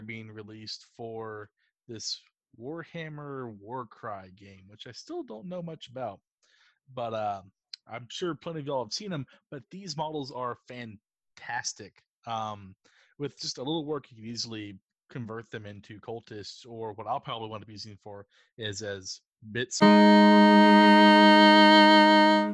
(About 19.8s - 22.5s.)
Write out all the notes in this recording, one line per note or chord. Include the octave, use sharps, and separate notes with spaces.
G#3 D#4